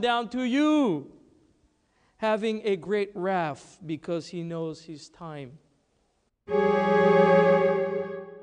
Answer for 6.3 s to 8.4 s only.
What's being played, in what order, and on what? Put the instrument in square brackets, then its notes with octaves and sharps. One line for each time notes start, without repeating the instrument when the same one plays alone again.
[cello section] F3 G3 G4 G#4 C#5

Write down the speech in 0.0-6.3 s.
down to you, having a great wrath, because he knows his time